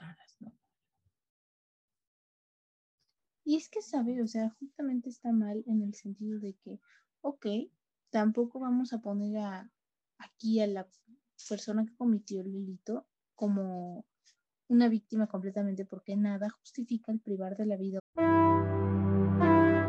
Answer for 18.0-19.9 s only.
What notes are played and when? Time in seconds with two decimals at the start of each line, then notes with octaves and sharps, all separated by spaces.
18.18 G2 E3 G3 E4
19.40 F4
19.44 E4